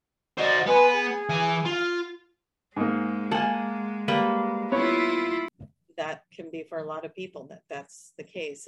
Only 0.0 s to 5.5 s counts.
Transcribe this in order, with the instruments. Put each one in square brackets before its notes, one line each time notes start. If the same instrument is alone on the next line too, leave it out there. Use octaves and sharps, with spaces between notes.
[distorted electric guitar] F#4 C5 [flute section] D5 D#5
[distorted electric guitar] B3 [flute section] B4 G#5 C6
[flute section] G#4
[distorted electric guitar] E3 G#5
F4
[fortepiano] G#2 A#3 [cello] G#3
[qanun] A#3 F#5 [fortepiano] G#5 A5
[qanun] G3 A#3 B4
[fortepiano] B3 C#5 [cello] E4 F4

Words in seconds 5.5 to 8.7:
that can be for a lot of people that that's the case.